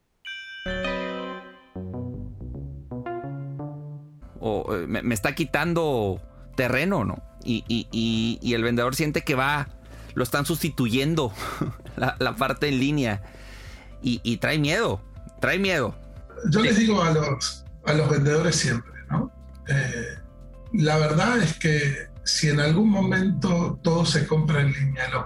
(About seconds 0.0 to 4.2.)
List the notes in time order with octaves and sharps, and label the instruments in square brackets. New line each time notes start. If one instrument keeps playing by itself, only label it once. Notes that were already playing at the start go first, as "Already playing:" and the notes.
[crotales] G6 D7 F#7
[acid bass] D1 [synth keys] F#3 [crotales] G6 A6 G7
[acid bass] C4 [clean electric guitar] B4 D#5
[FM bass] F#2
B2
G1
B1
C#2
B2
F4
C#3
D3